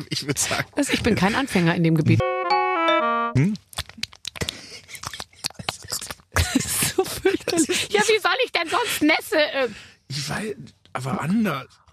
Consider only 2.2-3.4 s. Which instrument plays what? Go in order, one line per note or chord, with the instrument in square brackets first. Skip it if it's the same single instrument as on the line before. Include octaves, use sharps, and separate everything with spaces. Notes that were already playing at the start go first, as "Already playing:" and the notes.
Already playing: [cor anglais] F#4 [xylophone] C5
[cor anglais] F4
[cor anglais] F#4 [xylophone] G#5
[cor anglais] E4
[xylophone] D#5
[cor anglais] A#3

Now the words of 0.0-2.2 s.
Ich würde sagen. Also ich bin kein Anfänger in dem Gebiet.